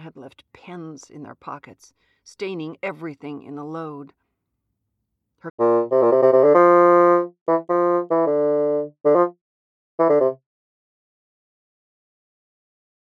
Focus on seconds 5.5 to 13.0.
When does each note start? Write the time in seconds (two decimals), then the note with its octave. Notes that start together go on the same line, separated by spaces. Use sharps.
5.60 A#2
5.91 C3
6.02 A#2
6.12 C3
6.22 C3
6.33 C3
6.44 D3
6.54 F3
7.48 E3
7.69 F3
8.11 E3
8.27 D3
9.05 D3
9.16 F3
9.99 E3
10.09 D3
10.21 C3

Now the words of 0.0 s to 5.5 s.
had left pens in their pockets, staining everything in the load. Her